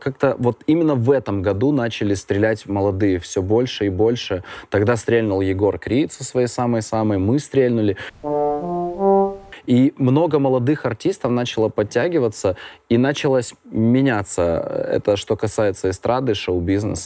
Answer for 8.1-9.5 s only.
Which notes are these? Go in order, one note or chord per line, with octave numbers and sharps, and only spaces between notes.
D3
F3
G3